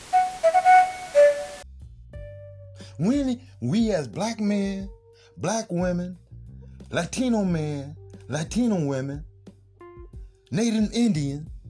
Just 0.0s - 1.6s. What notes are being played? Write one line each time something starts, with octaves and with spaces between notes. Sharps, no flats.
F#5
E5
F#5
F#5
D5